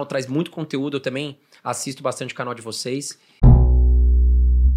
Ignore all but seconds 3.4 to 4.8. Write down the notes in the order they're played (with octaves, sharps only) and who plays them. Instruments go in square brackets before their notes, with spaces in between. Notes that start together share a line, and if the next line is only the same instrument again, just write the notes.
[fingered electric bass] B1